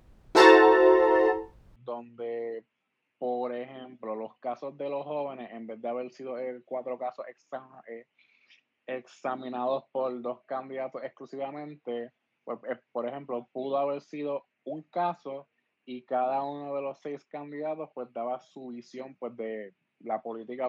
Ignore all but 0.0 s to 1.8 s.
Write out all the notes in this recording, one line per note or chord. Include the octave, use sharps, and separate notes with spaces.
E4 F#4 A4 C5 A5 A#5